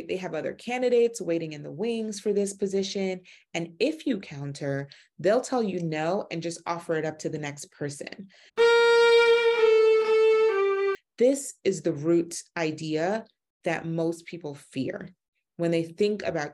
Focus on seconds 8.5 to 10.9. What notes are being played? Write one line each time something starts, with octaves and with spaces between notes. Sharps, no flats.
A#4
A4
A4
G4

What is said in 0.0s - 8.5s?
they have other candidates waiting in the wings for this position. And if you counter, they'll tell you no and just offer it up to the next person.